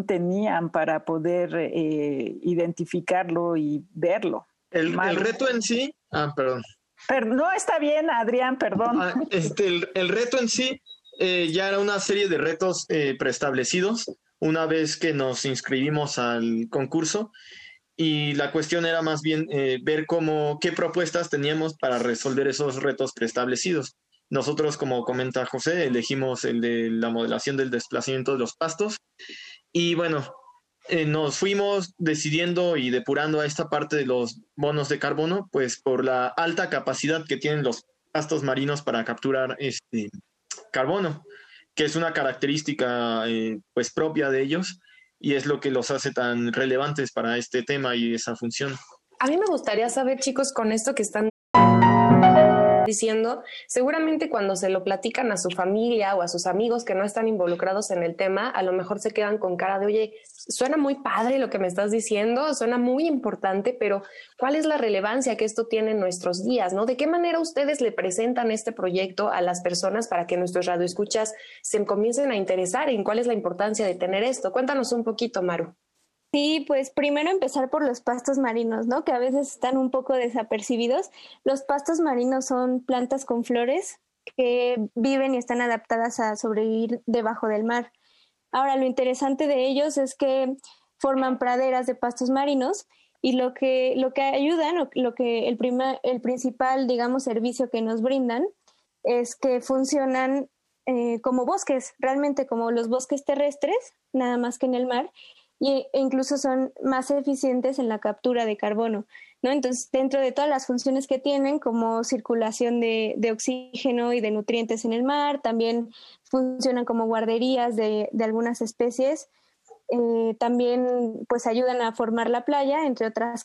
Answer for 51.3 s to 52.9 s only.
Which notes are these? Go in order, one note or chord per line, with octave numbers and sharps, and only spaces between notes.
A#2 F#3 B5
A#5
B2 F#3
F#5
D#5